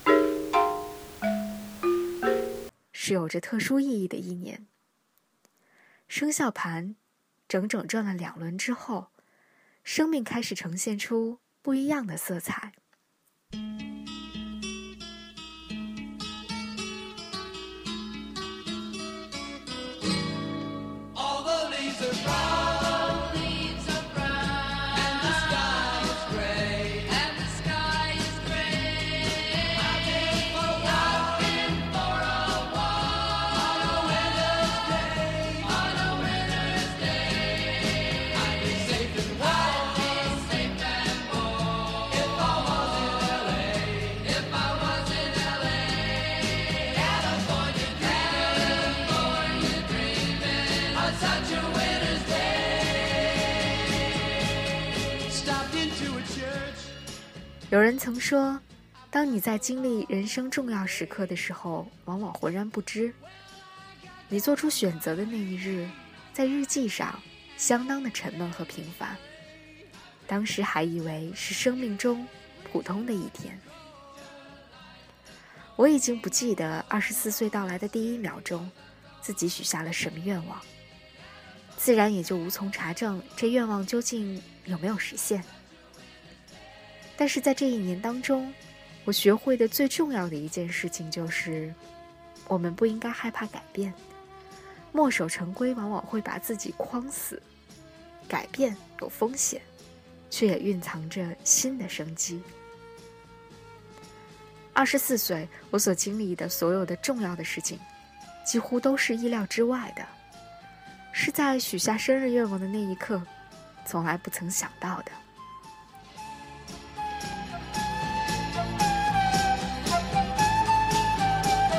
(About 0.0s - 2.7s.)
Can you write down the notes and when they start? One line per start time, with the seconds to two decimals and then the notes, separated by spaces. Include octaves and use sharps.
0.06 D#4 G4 G#4 A#4 C#5 E5
0.53 F#4 G#4 F5 G5 A#5 C6
1.22 G#3 E5
1.83 F4
2.23 A#3 G4 G#4 A#4 C5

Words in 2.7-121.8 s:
是有着特殊意义的一年。生肖盘整整转了两轮之后，生命开始呈现出不一样的色彩。有人曾说，当你在经历人生重要时刻的时候，往往浑然不知。你做出选择的那一日，在日记上相当的沉闷和平凡。当时还以为是生命中普通的一天。我已经不记得二十四岁到来的第一秒钟，自己许下了什么愿望，自然也就无从查证这愿望究竟有没有实现。但是在这一年当中，我学会的最重要的一件事情就是，我们不应该害怕改变。墨守成规往往会把自己框死，改变有风险，却也蕴藏着新的生机。二十四岁，我所经历的所有的重要的事情，几乎都是意料之外的，是在许下生日愿望的那一刻，从来不曾想到的。